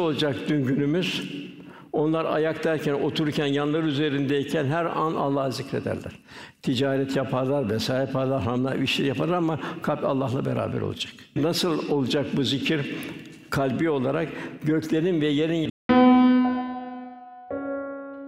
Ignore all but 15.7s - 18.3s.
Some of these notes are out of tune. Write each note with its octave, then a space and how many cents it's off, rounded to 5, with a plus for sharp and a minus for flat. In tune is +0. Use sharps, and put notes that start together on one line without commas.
B3 +35
F#5 -10
C#4 -5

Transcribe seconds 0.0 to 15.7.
olacak dün günümüz? Onlar ayaktayken, otururken, yanları üzerindeyken her an Allah'ı zikrederler. Ticaret yaparlar, vesaire yaparlar, hamla işler yaparlar ama kalp Allah'la beraber olacak. Nasıl olacak bu zikir? Kalbi olarak göklerin ve yerin